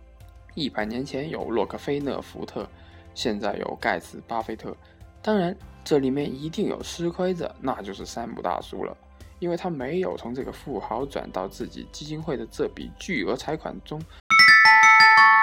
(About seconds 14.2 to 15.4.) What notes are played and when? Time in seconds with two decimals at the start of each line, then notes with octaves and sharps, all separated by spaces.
14.30 E6 C#7
14.39 B6
14.48 E6 A6
14.65 A5 B6
14.83 E6 C#7
15.00 A5 A6
15.17 C#6 A6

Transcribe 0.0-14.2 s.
一百年前有洛克菲勒、福特，现在有盖茨、巴菲特。当然，这里面一定有吃亏的，那就是山姆大叔了，因为他没有从这个富豪转到自己基金会的这笔巨额财款中